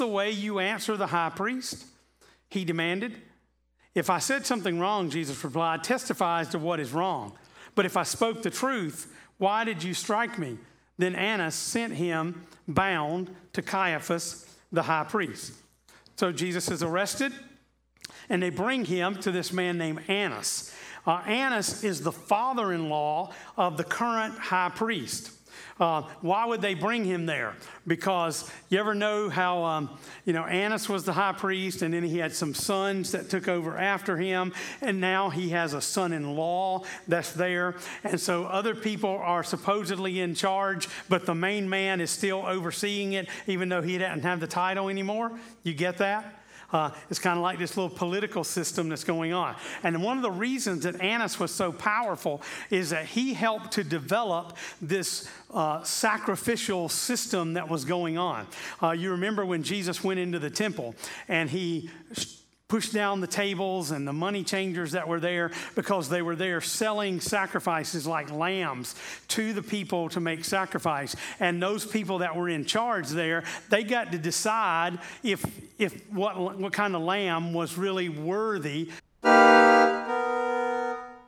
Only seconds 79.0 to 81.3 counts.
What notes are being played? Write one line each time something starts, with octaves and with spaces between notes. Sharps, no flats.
A#3 D#4 G4 B4 F6
B3 A#4